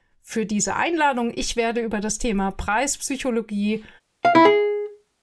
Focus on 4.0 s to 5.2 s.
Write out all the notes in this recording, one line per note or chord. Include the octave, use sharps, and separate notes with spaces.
F5
E4
G#4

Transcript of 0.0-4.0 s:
für diese Einladung. Ich werde über das Thema Preispsychologie